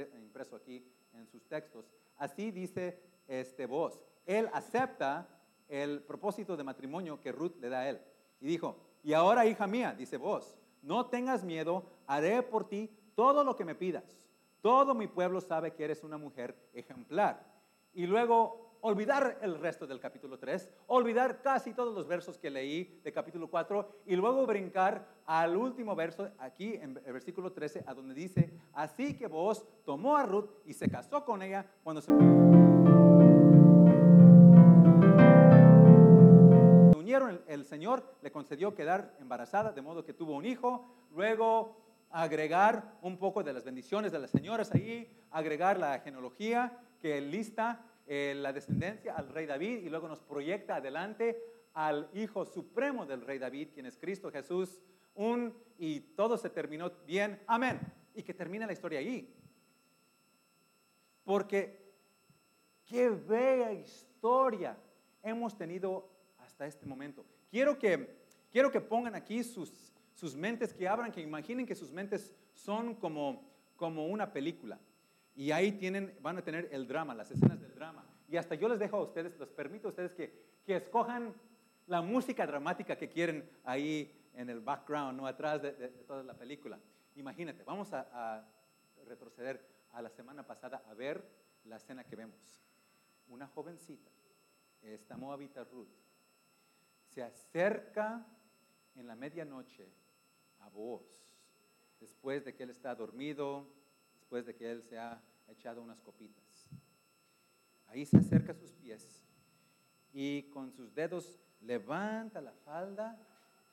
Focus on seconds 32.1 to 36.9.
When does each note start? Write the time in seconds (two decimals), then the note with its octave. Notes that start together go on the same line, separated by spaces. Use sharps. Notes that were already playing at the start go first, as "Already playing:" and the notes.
Already playing: A3 C4 D4
32.19 C3 F3 F4
32.52 F3 A3 C4 E4
32.86 D3 D4
33.19 F3 A#3
33.52 D3
33.86 F3 A#3
34.19 C3
34.52 E3 A#3
34.84 C3 E4
35.02 G3 G4
35.18 E3 A#3 C4 C5
35.51 C3 A3 A4
35.85 F3 A#3
36.18 C3
36.51 F3 A#3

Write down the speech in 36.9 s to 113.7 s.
unieron el, Señor le concedió quedar embarazada, de modo que tuvo un hijo, luego agregar un poco de las bendiciones de las señoras ahí, agregar la genealogía que lista eh, la descendencia al rey David y luego nos proyecta adelante al Hijo Supremo del Rey David, quien es Cristo Jesús, un y todo se terminó bien, amén. Y que termine la historia ahí. Porque qué bella historia hemos tenido hasta este momento. Quiero que, quiero que pongan aquí sus, sus mentes, que abran, que imaginen que sus mentes son como, como una película. Y ahí tienen, van a tener el drama, las escenas del drama. Y hasta yo les dejo a ustedes, les permito a ustedes que, que escojan la música dramática que quieren ahí en el background, ¿no? atrás de, toda la película. Imagínate, vamos a, retroceder a la semana pasada a ver la escena que vemos. Una jovencita, esta moabita Ruth, se acerca en la medianoche a vos, después de que él está dormido, después de que él se ha echado unas copitas. Ahí se acerca a sus pies y con sus dedos levanta la falda